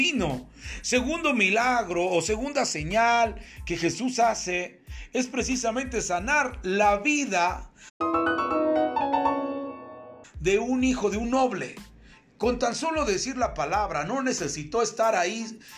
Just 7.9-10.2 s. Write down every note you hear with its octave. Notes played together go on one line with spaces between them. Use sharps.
E4 C6 D#6
C#6 E6
D#6 F#6
C#6 E6
D#4 C#6 E6
F#5
A5
C#4 G#5
F#5 A5
A5 C#6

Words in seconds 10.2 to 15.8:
de un hijo de un noble. Con tan solo decir la palabra, no necesitó estar ahí